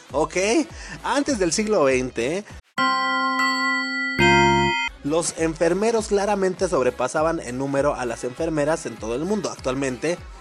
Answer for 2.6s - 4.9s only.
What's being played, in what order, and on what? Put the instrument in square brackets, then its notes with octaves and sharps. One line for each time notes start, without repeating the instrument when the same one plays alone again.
[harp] C4 [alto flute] C6 [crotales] F6 B6
[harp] E6 F6 [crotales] B6
[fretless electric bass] C#2 [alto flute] F4 [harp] A#5 G6 [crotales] C7 D#7 G7